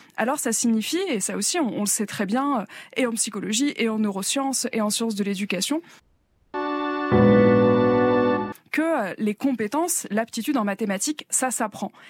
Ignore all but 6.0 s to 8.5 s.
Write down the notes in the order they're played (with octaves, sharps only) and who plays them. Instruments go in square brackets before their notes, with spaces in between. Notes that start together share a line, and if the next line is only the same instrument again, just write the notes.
[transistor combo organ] D4 F#4 A5
[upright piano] A#1 G#2 F#3 [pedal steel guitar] B3